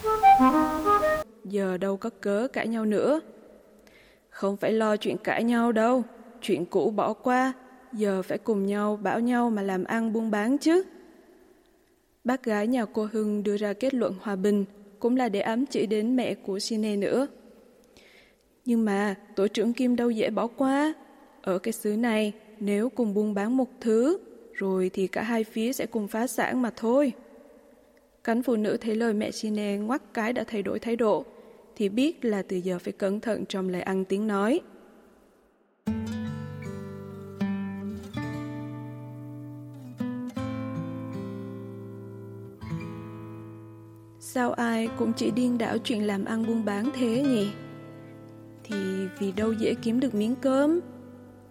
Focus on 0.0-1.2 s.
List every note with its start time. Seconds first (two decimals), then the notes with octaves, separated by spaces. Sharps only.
0.03 A4
0.22 G5
0.38 C4
0.52 D#4
0.84 G#4
1.01 D#5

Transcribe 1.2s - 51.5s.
giờ đâu có cớ cãi nhau nữa. Không phải lo chuyện cãi nhau đâu, chuyện cũ bỏ qua, giờ phải cùng nhau bảo nhau mà làm ăn buôn bán chứ. Bác gái nhà cô Hưng đưa ra kết luận hòa bình cũng là để ám chỉ đến mẹ của Sine nữa. Nhưng mà tổ trưởng Kim đâu dễ bỏ qua. Ở cái xứ này, nếu cùng buôn bán một thứ, rồi thì cả hai phía sẽ cùng phá sản mà thôi. Cánh phụ nữ thấy lời mẹ Sine ngoắc cái đã thay đổi thái độ, thì biết là từ giờ phải cẩn thận trong lời ăn tiếng nói. Sao ai cũng chỉ điên đảo chuyện làm ăn buôn bán thế nhỉ? Thì vì đâu dễ kiếm được miếng cơm.